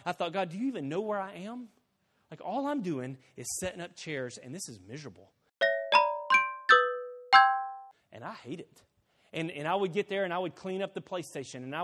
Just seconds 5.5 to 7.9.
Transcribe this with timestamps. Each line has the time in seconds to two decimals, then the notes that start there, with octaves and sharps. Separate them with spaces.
5.61 C#5 E5 A#6
5.92 D5 A#5 B5
6.30 C6 G6 D7
6.69 B4 D#6 E6 G6 A6
7.33 G5 C6 E6 G6 G#6